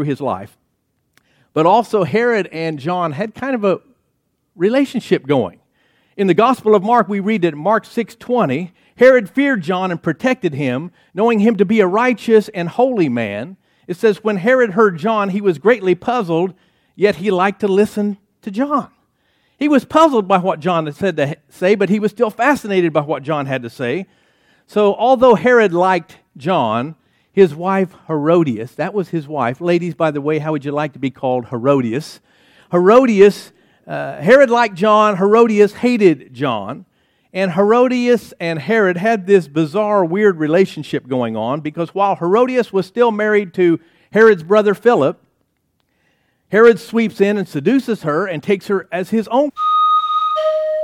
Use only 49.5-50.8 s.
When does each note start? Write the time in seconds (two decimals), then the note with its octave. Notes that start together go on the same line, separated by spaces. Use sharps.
49.56 D#6
50.35 D#5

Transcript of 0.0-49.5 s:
his life. But also, Herod and John had kind of a relationship going. In the Gospel of Mark, we read that Mark 6:20, Herod feared John and protected him, knowing him to be a righteous and holy man. It says, When Herod heard John, he was greatly puzzled, yet he liked to listen to John. He was puzzled by what John had said to say, but he was still fascinated by what John had to say. So, although Herod liked John, his wife Herodias, that was his wife. Ladies, by the way, how would you like to be called Herodias? Herodias, uh, Herod liked John, Herodias hated John. And Herodias and Herod had this bizarre, weird relationship going on because while Herodias was still married to Herod's brother Philip, Herod sweeps in and seduces her and takes her as his own